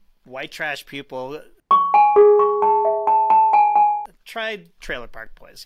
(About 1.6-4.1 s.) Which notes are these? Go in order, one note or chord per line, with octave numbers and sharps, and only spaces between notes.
C#6
G#5
G#4
C#6
A5
E5
A5
A5
G#5
G#5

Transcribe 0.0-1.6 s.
white trash people?